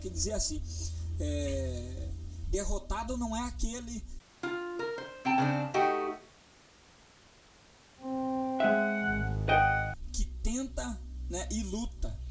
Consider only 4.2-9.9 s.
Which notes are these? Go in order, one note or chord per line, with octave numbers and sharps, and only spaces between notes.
F4
A#4
C5
C4 G5 A5
C#3 C4 D4
A3 D#4 F#4 G4
C4
G#3 E5 F#5
G#1
D#5 F#5 G5